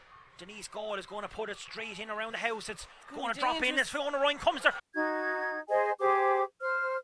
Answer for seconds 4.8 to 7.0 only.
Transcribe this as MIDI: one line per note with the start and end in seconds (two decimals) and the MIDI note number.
4.95 5.58 63
4.95 5.58 66
4.95 5.58 92
5.69 5.91 68
5.69 5.91 72
5.69 5.91 75
5.69 5.91 80
5.99 6.42 67
5.99 6.42 68
5.99 6.42 72
5.99 6.42 86
6.61 6.96 72
6.61 6.96 89